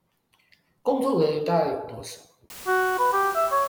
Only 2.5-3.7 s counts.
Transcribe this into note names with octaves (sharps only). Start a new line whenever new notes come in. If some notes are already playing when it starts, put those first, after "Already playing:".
F#4
B4
G4
E5
C#5